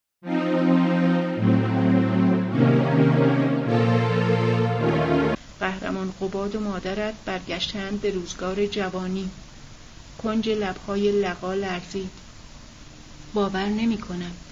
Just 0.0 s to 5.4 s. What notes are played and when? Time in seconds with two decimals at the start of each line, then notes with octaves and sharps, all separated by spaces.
0.22 F3 C4 D#4
1.35 A2 F#3 C4
2.49 C3 D#3 A#3 C#4
3.63 A#2 F3 A#3 F4 A4
4.76 D#2 D#3 A3 C#4 F4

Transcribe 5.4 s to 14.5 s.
قهرمان قباد و مادرت برگشتند به روزگار جوانی. کنج لبهای لقا لرزید. باور نمی کنم